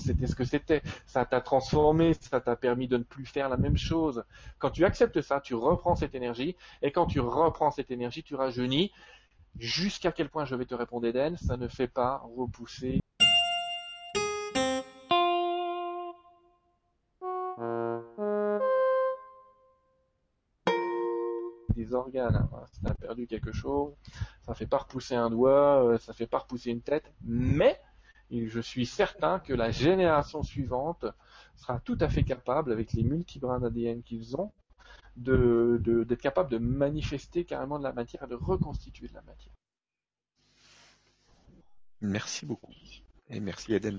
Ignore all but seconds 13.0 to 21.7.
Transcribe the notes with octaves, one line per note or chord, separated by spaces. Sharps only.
F5
G#4
C4
F4
F#4
A#2
G#3
C5
F4 A#4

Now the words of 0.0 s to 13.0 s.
c'était ce que c'était, ça t'a transformé, ça t'a permis de ne plus faire la même chose. Quand tu acceptes ça, tu reprends cette énergie, et quand tu reprends cette énergie, tu rajeunis, jusqu'à quel point je vais te répondre Eden, ça ne fait pas repousser